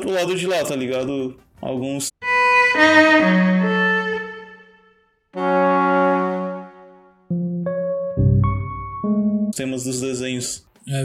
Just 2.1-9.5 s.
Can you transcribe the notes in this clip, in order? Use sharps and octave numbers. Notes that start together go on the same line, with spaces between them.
B4
D#4
F#3
A4
F#3 C#4
F3
C#5
A#1 G2 C3
C#6
G#3 A3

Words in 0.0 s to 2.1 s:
pro lado de lá, tá ligado? Alguns